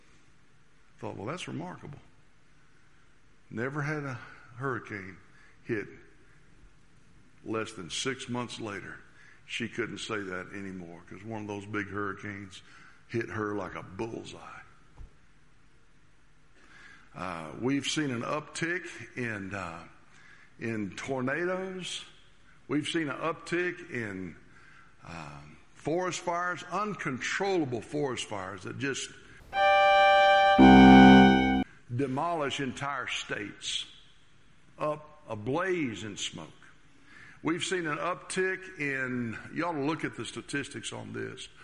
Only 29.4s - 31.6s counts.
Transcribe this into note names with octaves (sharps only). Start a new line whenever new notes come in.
D5 G5
C2 F#5 G5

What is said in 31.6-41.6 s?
demolish entire states, up ablaze in smoke. We've seen an uptick in, you ought to look at the statistics on this,